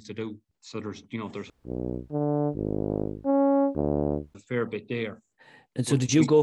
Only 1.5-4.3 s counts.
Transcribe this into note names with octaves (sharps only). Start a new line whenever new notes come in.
B1
D3
G#1
C#4
D2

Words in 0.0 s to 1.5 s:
to do. So there's you know there's